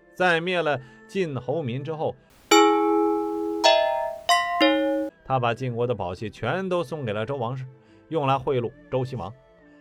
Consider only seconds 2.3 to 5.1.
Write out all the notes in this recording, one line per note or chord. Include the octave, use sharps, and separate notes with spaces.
E4 G#4 G#5 E6 D7
D#5 E5 G5 A#5
F5 C6 B6
D#4 C#5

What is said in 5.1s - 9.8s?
他把晋国的宝器全都送给了周王室，用来贿赂周西王。